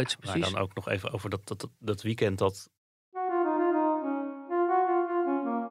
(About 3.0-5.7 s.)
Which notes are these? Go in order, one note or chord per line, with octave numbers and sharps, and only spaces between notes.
F#4
F4
D#4
F4
D#4
C#4
F4
F#4
F4
F4
C#4
A#3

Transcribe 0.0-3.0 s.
heet ze Maar precies? dan ook nog even over dat, dat, dat weekend dat